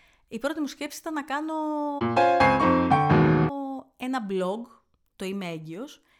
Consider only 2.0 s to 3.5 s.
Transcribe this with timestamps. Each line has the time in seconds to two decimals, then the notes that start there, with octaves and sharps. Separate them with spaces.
2.01 A#2
2.16 C#4 F4 C5 F5 G#5
2.40 C#2 C4 G#5 C#6 C7
2.60 F2 C4 D#4 C#6
2.90 D3 G5 C#6
3.10 A1 D#2 B2 D#3 F#3 G#3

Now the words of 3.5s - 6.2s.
ένα blog, το είμαι έγκυος,